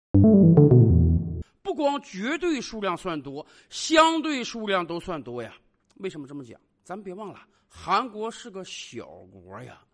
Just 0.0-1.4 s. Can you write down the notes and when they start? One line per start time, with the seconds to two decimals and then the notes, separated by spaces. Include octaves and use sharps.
0.14 G2
0.24 A3
0.34 G3
0.43 E3
0.57 D3
0.71 B2
0.81 A2
0.90 E2